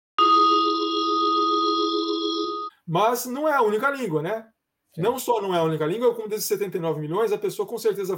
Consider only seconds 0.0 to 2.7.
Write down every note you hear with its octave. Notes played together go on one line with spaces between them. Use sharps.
E4 F4 G#4 D#6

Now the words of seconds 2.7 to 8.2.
mas não é a única língua, né? Sim. Não só não é a única língua, como desses 79 milhões, a pessoa com certeza